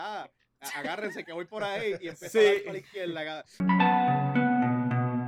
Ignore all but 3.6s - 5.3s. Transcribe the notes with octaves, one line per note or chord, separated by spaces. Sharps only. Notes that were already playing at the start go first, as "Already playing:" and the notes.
Already playing: F#3 C#4
B5
B3 A5
C#3
B3
B2
B2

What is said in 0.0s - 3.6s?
ah, agárrense que voy por ahí y empieza Sí. a dar por la izquierda.